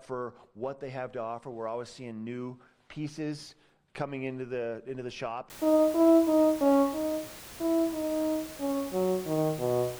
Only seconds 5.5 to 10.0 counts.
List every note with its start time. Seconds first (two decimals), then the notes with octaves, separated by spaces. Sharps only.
5.62 D#4
5.95 E4
6.27 D#4
6.61 C#4
6.94 D#4
7.60 E4
7.93 D#4
8.60 C#4
8.93 F#3
9.27 D#3
9.59 B2